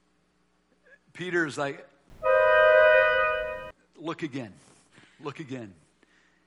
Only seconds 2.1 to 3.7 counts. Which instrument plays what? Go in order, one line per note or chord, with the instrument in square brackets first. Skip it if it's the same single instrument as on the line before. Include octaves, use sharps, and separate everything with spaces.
[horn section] B4 D#5 [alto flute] C5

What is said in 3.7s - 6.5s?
look again. Look again.